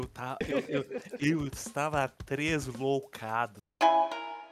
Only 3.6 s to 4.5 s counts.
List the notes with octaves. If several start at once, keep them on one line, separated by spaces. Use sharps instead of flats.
C#3 E4 G#5
A#4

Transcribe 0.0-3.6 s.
tava, eu, eu, eu estava tresloucado.